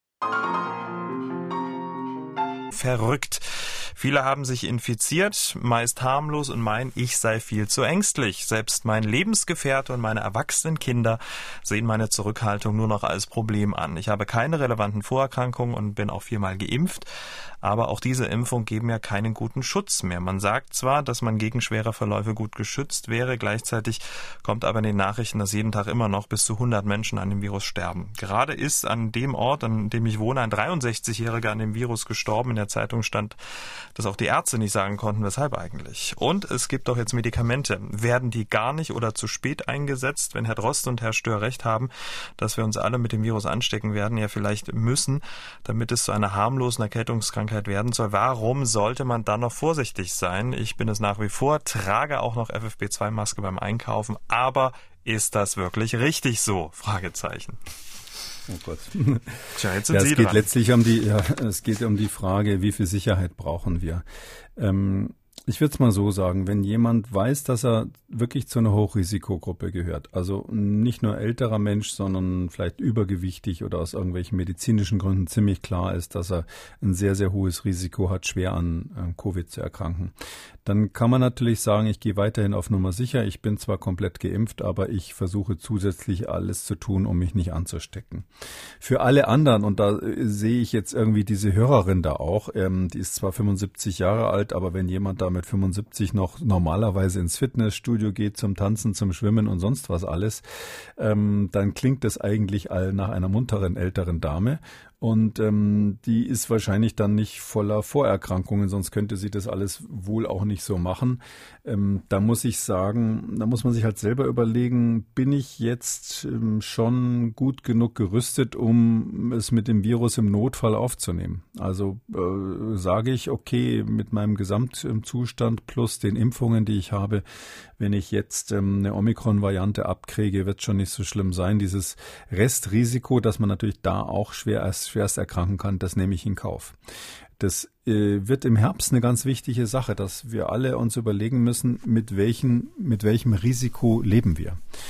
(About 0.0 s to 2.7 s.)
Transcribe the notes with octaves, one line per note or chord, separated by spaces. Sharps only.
A2 C6 D#6
C#6 F6
F3 A#5 C#6
C6 D#6
A#2
F3
C3
F3
C3 A#5 C#6
F3
C3
D#3
C3 F5 A5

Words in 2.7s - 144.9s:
verrückt. Viele haben sich infiziert, meist harmlos und meinen, ich sei viel zu ängstlich. Selbst mein Lebensgefährte und meine erwachsenen Kinder sehen meine Zurückhaltung nur noch als Problem an. Ich habe keine relevanten Vorerkrankungen und bin auch viermal geimpft. Aber auch diese Impfung geben ja keinen guten Schutz mehr. Man sagt zwar, dass man gegen schwere Verläufe gut geschützt wäre, gleichzeitig kommt aber in den Nachrichten, dass jeden Tag immer noch bis zu 100 Menschen an dem Virus sterben. Gerade ist an dem Ort, an dem ich wohne, ein 63-Jähriger an dem Virus gestorben. In der Zeitung stand, dass auch die Ärzte nicht sagen konnten, weshalb eigentlich. Und es gibt doch jetzt Medikamente. Werden die gar nicht oder zu spät eingesetzt, wenn Herr Drost und Herr Stör recht haben, dass wir uns alle mit dem Virus anstecken werden, ja vielleicht müssen, damit es zu einer harmlosen Erkältungskrankheit Krankheit werden soll. Warum sollte man dann noch vorsichtig sein? Ich bin es nach wie vor, trage auch noch FFP2-Maske beim Einkaufen, aber ist das wirklich richtig so? Fragezeichen. Oh Gott. Tja, jetzt sind ja, es Sie geht dran. letztlich um die, ja, es geht um die Frage, wie viel Sicherheit brauchen wir? Ähm, ich würde es mal so sagen, wenn jemand weiß, dass er wirklich zu einer Hochrisikogruppe gehört, also nicht nur älterer Mensch, sondern vielleicht übergewichtig oder aus irgendwelchen medizinischen Gründen ziemlich klar ist, dass er ein sehr, sehr hohes Risiko hat, schwer an Covid zu erkranken, dann kann man natürlich sagen, ich gehe weiterhin auf Nummer sicher. Ich bin zwar komplett geimpft, aber ich versuche zusätzlich alles zu tun, um mich nicht anzustecken. Für alle anderen, und da äh, sehe ich jetzt irgendwie diese Hörerin da auch, ähm, die ist zwar 75 Jahre alt, aber wenn jemand da mit 75 noch normalerweise ins Fitnessstudio geht, zum Tanzen, zum Schwimmen und sonst was alles, ähm, dann klingt das eigentlich all nach einer munteren älteren Dame. Und ähm, die ist wahrscheinlich dann nicht voller Vorerkrankungen, sonst könnte sie das alles wohl auch nicht so machen. Ähm, da muss ich sagen, da muss man sich halt selber überlegen, bin ich jetzt ähm, schon gut genug gerüstet, um es mit dem Virus im Notfall aufzunehmen? Also äh, sage ich, okay, mit meinem Gesamtzustand plus den Impfungen, die ich habe, wenn ich jetzt ähm, eine Omikron-Variante abkriege, wird schon nicht so schlimm sein. Dieses Restrisiko, dass man natürlich da auch schwer erst schwerst erkranken kann, das nehme ich in Kauf. Das äh, wird im Herbst eine ganz wichtige Sache, dass wir alle uns überlegen müssen, mit welchen, mit welchem Risiko leben wir.